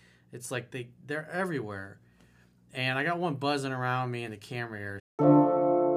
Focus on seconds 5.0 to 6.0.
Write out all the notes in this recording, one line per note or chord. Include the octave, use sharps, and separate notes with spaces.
D3 F3 A3 D4 A4